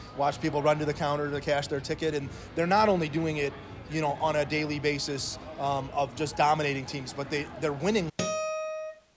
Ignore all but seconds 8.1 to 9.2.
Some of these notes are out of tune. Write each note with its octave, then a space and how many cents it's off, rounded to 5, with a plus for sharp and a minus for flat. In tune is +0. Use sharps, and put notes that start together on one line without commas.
D#5 +10